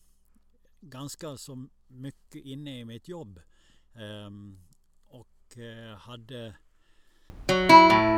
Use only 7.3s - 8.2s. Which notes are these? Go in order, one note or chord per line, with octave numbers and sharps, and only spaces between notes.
F#3
E4
A2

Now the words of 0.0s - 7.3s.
ganska så mycket inne i mitt jobb. Eh, Eh, hade,